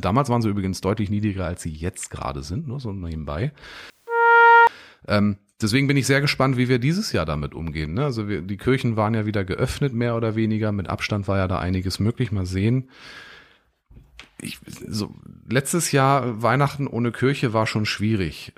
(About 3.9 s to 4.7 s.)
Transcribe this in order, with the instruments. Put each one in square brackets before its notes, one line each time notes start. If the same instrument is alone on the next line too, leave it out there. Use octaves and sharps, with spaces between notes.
[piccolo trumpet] A#4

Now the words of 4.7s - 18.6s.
Ähm, deswegen bin ich sehr gespannt, wie wir dieses Jahr damit umgehen. Ne? Also wir, die Kirchen waren ja wieder geöffnet, mehr oder weniger. Mit Abstand war ja da einiges möglich. Mal sehen. Ich, so, letztes Jahr Weihnachten ohne Kirche war schon schwierig.